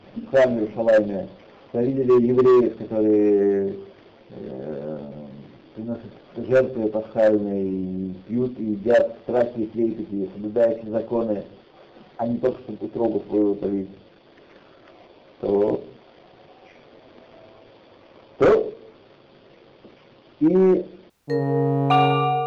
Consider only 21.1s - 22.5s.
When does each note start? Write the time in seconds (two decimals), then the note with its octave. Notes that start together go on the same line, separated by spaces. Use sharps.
21.30 C#3 A#4
21.90 F#5 D6 F7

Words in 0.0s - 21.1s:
в храме Иерусалиме, когда видели евреев, которые э, приносят жертвы пасхальные, и пьют, и едят в страхе и трепете, соблюдая все законы, а не только чтобы утробу свою утолить, то, то и